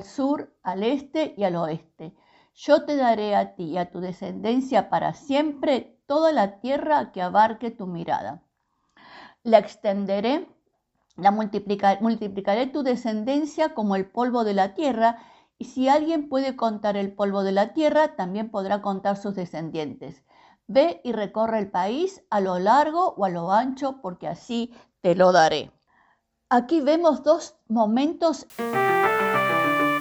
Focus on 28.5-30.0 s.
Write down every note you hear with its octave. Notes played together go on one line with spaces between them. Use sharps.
A#3
C3 G4
F3
C2 A4
G3
C3 D5
E3
D3
D3